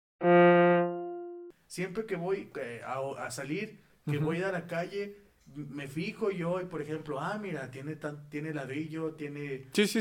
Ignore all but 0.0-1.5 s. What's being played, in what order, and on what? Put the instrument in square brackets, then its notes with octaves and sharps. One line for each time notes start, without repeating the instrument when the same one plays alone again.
[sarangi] F3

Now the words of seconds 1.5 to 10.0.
siempre que voy eh, a, a salir, que voy a la calle, me fijo yo y por ejemplo, ah, mira, tiene, tan, tiene ladrillo, tiene, Sí, sí,